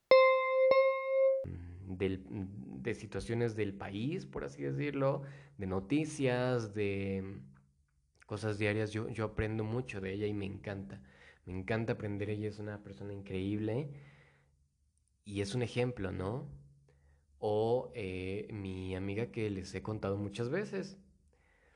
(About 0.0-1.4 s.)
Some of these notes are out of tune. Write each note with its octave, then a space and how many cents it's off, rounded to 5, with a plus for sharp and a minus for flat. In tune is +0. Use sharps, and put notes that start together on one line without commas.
C5 +0
C5 +35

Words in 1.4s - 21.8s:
de situaciones del país, por así decirlo, de noticias, de cosas diarias, yo, yo aprendo mucho de ella y me encanta. Me encanta aprender, ella es una persona increíble y es un ejemplo, ¿no? O eh, mi amiga que les he contado muchas veces.